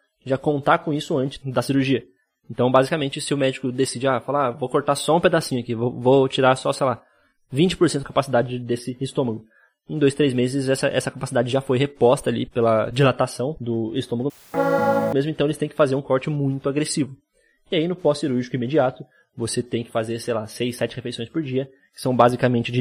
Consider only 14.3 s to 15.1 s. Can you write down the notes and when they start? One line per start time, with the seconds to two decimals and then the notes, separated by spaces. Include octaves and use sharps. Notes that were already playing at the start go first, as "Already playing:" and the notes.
14.54 E3 C#4
14.78 A2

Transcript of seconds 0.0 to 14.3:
já contar com isso antes da cirurgia. Então, basicamente, se o médico decide, ah, falar, ah, vou cortar só um pedacinho aqui, vou, vou tirar só, sei lá, 20% da capacidade desse estômago em dois, três meses essa, essa capacidade já foi reposta ali pela dilatação do estômago